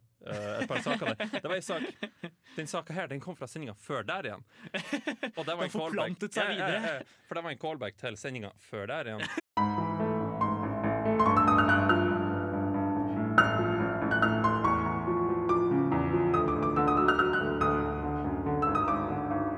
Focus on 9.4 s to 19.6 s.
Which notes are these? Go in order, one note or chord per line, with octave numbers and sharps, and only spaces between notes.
G#2 B5
E3
A3
A1
G#2 C6
A1
A1
A3
C6
G2 C#6
E6
G2 D#6
F6
G2 F#6
F3 F6
G2
G2
G2
G2
A1
A2
A1 F6
F3
A1
A1
F#6
A2 F6
A2 C6
E2 C#6
E2
F3
F3
F3 D6
C#3
E2
F3
D2 D#6
D6
D2
D6
D3 E6
D#6
F#3 E6
F6
F#3 F6
F#6
D2
D2 D#6
D2
D3
F#2
D3
G#1 E6
D#6
G#1 D6
D3
G#1